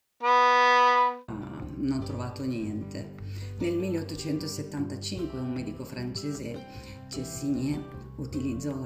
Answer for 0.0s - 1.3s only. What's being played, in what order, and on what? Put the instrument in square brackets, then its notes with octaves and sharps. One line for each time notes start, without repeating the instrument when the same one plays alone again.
[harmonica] B3 B4